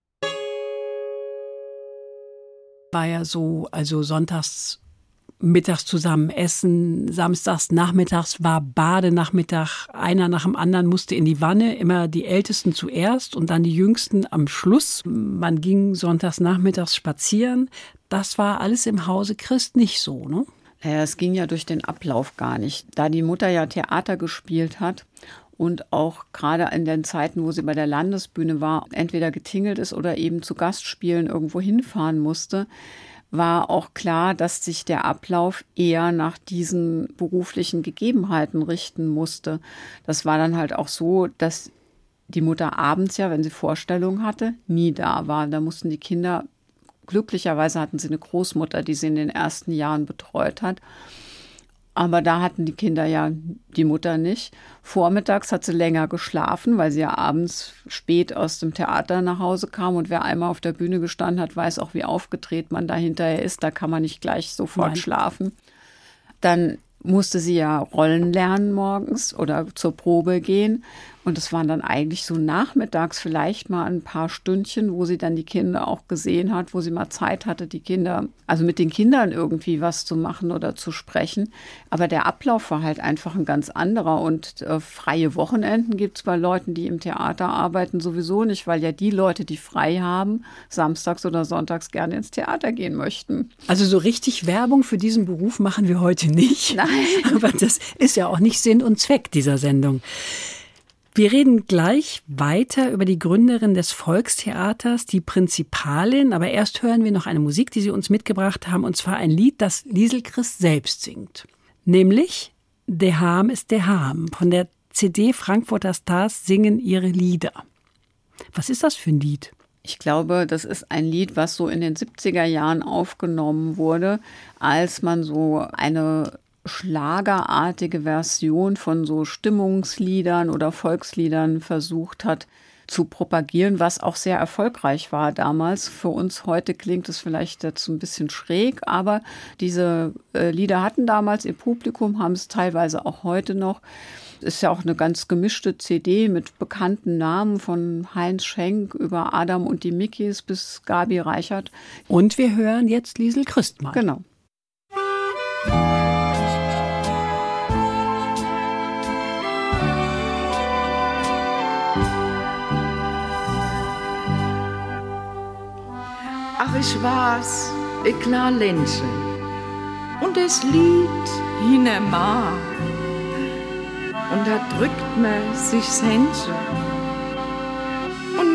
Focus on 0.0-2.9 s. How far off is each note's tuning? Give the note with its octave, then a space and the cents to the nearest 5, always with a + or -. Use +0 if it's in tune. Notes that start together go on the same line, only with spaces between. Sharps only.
G#4 +0 C#5 +0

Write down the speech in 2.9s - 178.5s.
war ja so, also sonntags mittags zusammen essen, samstags nachmittags war Badenachmittag, einer nach dem anderen musste in die Wanne, immer die Ältesten zuerst und dann die Jüngsten am Schluss. Man ging sonntags nachmittags spazieren. Das war alles im Hause Christ nicht so, ne? Ja, es ging ja durch den Ablauf gar nicht. Da die Mutter ja Theater gespielt hat und auch gerade in den Zeiten, wo sie bei der Landesbühne war, entweder getingelt ist oder eben zu Gastspielen irgendwo hinfahren musste, war auch klar, dass sich der Ablauf eher nach diesen beruflichen Gegebenheiten richten musste. Das war dann halt auch so, dass die Mutter abends ja, wenn sie Vorstellungen hatte, nie da war. Da mussten die Kinder, glücklicherweise hatten sie eine Großmutter, die sie in den ersten Jahren betreut hat. Aber da hatten die Kinder ja die Mutter nicht. Vormittags hat sie länger geschlafen, weil sie ja abends spät aus dem Theater nach Hause kam. Und wer einmal auf der Bühne gestanden hat, weiß auch, wie aufgedreht man da hinterher ist. Da kann man nicht gleich sofort Nein. schlafen. Dann musste sie ja Rollen lernen morgens oder zur Probe gehen. Und es waren dann eigentlich so nachmittags vielleicht mal ein paar Stündchen, wo sie dann die Kinder auch gesehen hat, wo sie mal Zeit hatte, die Kinder, also mit den Kindern irgendwie was zu machen oder zu sprechen. Aber der Ablauf war halt einfach ein ganz anderer. Und äh, freie Wochenenden gibt es bei Leuten, die im Theater arbeiten, sowieso nicht, weil ja die Leute, die frei haben, samstags oder sonntags gerne ins Theater gehen möchten. Also so richtig Werbung für diesen Beruf machen wir heute nicht. Nein. Aber das ist ja auch nicht Sinn und Zweck dieser Sendung. Wir reden gleich weiter über die Gründerin des Volkstheaters, die Prinzipalin, aber erst hören wir noch eine Musik, die Sie uns mitgebracht haben, und zwar ein Lied, das Liesel Christ selbst singt. Nämlich De Ham ist De Ham. Von der CD Frankfurter Stars singen ihre Lieder. Was ist das für ein Lied? Ich glaube, das ist ein Lied, was so in den 70er Jahren aufgenommen wurde, als man so eine schlagerartige Version von so Stimmungsliedern oder Volksliedern versucht hat zu propagieren, was auch sehr erfolgreich war damals. Für uns heute klingt es vielleicht jetzt ein bisschen schräg, aber diese äh, Lieder hatten damals ihr Publikum, haben es teilweise auch heute noch. Ist ja auch eine ganz gemischte CD mit bekannten Namen von Heinz Schenk über Adam und die Mickeys bis Gabi Reichert. Und wir hören jetzt Liesel Christmann. Genau. Ich war's, ich klar Lenche. Und es liegt hinemar. Und da drückt man sich's Händchen. Und